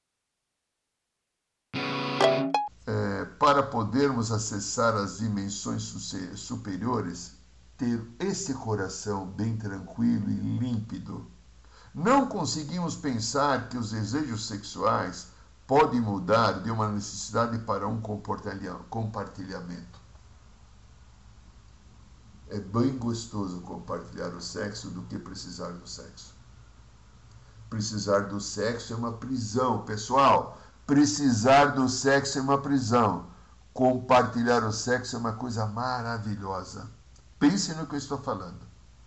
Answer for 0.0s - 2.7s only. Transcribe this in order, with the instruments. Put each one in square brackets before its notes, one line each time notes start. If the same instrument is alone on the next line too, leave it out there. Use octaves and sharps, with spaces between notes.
[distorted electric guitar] C#3 B3
[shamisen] G4 D5 E5
G#5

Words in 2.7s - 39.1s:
é, para podermos acessar as dimensões superiores, ter esse coração bem tranquilo e límpido. Não conseguimos pensar que os desejos sexuais podem mudar de uma necessidade para um compartilhamento. É bem gostoso compartilhar o sexo do que precisar do sexo precisar do sexo é uma prisão. Pessoal, precisar do sexo é uma prisão. Compartilhar o sexo é uma coisa maravilhosa. Pense no que eu estou falando.